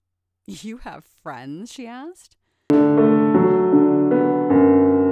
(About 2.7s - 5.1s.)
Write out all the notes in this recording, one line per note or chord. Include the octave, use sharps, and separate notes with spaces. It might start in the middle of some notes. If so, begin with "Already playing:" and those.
Already playing: D3 A3
A3
F#3
D3
B3
F#2